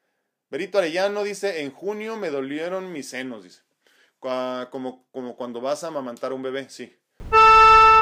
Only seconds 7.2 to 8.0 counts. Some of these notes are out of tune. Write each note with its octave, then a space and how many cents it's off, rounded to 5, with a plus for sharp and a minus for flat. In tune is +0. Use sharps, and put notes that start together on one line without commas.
A4 +0 A5 +15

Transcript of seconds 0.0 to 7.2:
Berito Arellano dice, en junio me dolieron mis senos, dice. Como, como cuando vas a amamantar a un bebé, sí.